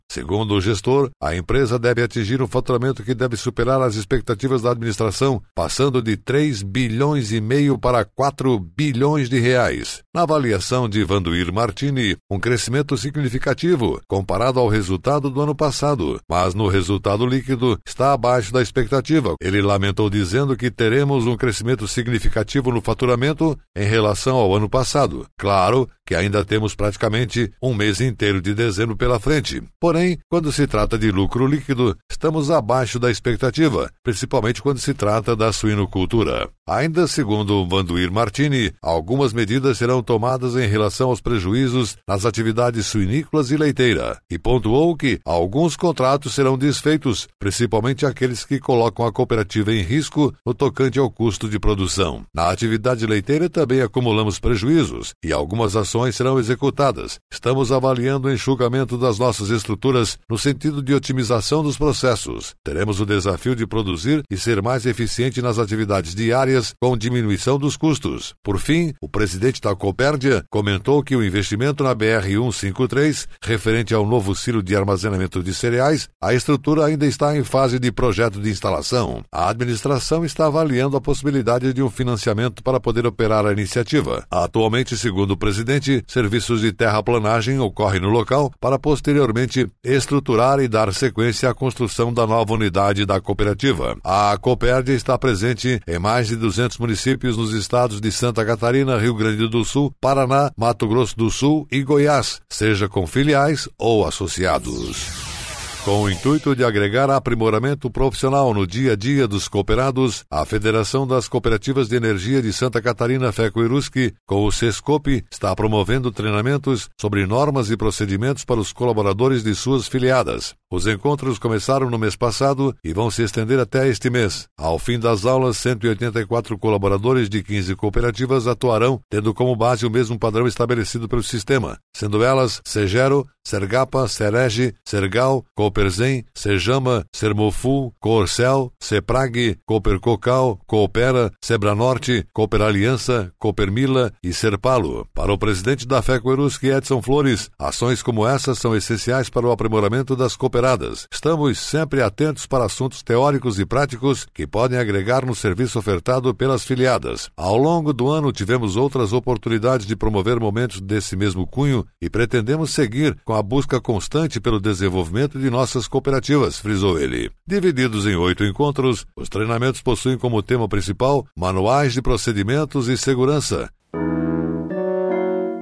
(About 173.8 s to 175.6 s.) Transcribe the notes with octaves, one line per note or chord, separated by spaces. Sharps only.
E2 D#4 E4 G#4
F#3 D5 A6
A#3 E4 F5